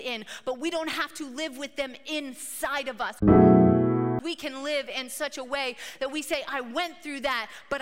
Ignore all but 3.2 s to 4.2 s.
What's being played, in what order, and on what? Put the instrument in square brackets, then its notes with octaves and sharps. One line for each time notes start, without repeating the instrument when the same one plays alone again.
[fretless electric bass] G#2
[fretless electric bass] F#2 [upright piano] B2 A3 E4 G#4